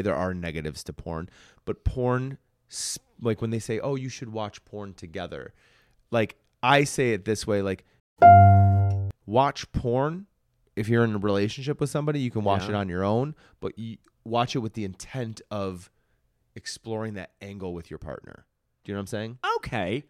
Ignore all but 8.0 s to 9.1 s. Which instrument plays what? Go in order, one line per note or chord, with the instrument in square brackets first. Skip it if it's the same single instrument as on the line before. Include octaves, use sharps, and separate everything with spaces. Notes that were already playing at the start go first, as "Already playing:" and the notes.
[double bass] G2 [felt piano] F5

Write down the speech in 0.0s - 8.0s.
There are negatives to porn, but porn, like when they say, "Oh, you should watch porn together," like I say it this way: like